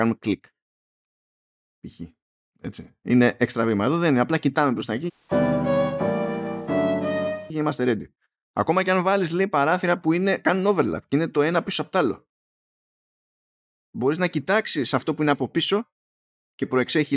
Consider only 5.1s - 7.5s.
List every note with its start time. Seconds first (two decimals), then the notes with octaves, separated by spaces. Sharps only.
5.31 E2 C3 D#3 G3 B3 D5
5.65 C#5
6.00 A1 A2 E3 G3 A#3 D5
6.68 G2 D3 F#3 A3 C#4 E5
7.03 D#5